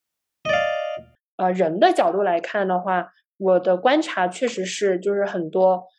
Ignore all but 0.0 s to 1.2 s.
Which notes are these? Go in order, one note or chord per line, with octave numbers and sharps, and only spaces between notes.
D5 D#5 F5